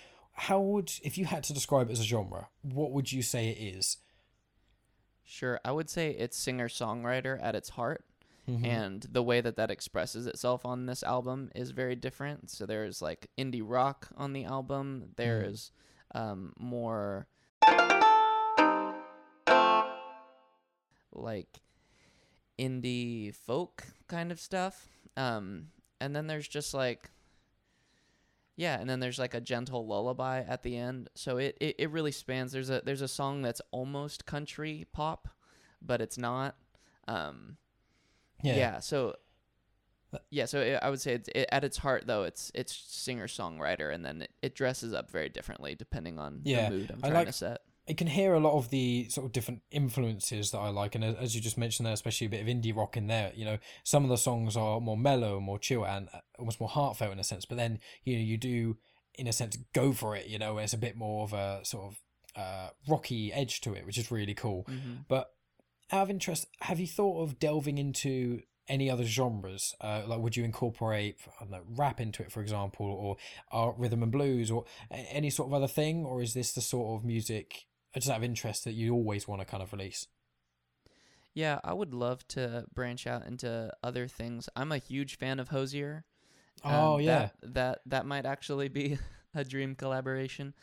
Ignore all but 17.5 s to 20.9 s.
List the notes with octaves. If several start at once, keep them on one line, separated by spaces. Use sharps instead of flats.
A5
F3 A#3 F4
F5
G4
A4
G3 C4 D#4
F3 A3 C4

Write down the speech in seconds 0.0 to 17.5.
how would if you had to describe it as a genre, what would you say it is? Sure, I would say it's singer songwriter at its heart. And the way that that expresses itself on this album is very different. So there's like indie rock on the album. There's um, more